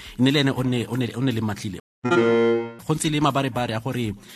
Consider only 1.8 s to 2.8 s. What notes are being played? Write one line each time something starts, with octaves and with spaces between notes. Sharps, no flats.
B2
F3
A#2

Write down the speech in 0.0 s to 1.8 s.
ne le ene o ne o ne le matlile.